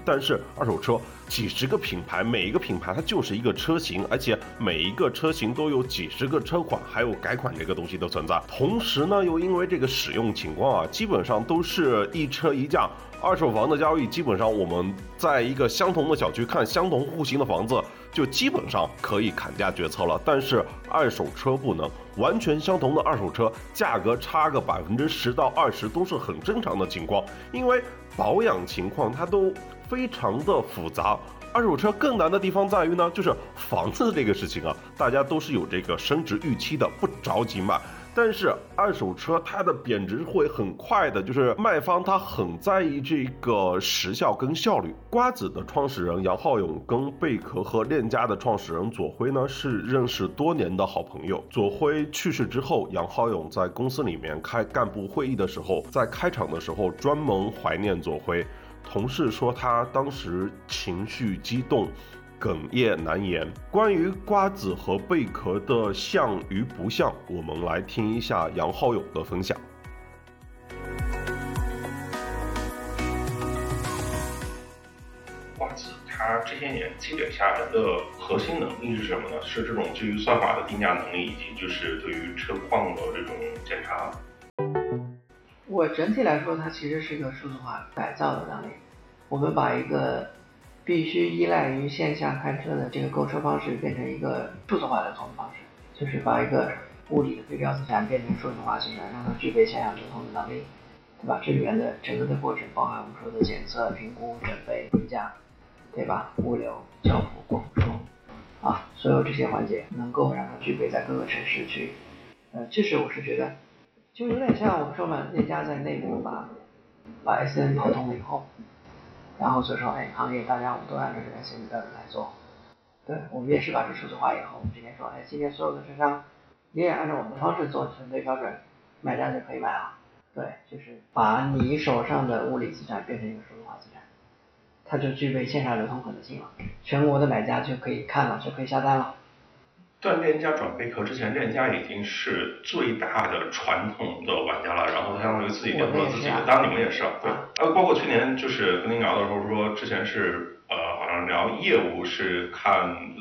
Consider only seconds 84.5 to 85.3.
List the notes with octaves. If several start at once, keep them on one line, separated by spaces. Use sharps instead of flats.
D3 G4 B4
C#2 F#4 A4
B2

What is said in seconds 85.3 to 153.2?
我整体来说，它其实是一个数字化改造的能力。我们把一个必须依赖于线下看车的这个购车方式，变成一个数字化的通方式，就是把一个物理的非标资产变成数字化资产，让它具备线下流通的能力，对吧？这里面的整个的过程，包含我们说的检测、评估、准备、定价，对吧？物流、交付、过户，啊，所有这些环节能够让它具备在各个城市去，呃，其实我是觉得，就有点像我们说嘛，链家在内部把 把 S N 跑通了以后。然后就说，哎，行业大家我们都按照这个新的标准来做。对，我们也是把这数字化以后，我们今天说，哎，今天所有的车商，你也按照我们的方式做准备标准，买家就可以买了。对，就是把你手上的物理资产变成一个数字化资产，它就具备线上流通可能性了，全国的买家就可以看了，就可以下单了。在链家转贝壳之前，链家已经是最大的传统的玩家了，然后他相当于自己变成了自己的，当然你们也是啊，对，呃，包括去年就是跟您聊的时候说，之前是呃好像聊业务是看